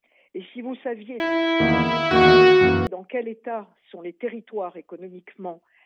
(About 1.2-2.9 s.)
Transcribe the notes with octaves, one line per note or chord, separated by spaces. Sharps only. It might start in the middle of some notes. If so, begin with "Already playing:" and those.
Already playing: E4
E2 D#3 A#3 D#4
E2 D#3 A#3 D#4 F#4
F#2 E3 A#3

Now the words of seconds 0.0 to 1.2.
Et si vous saviez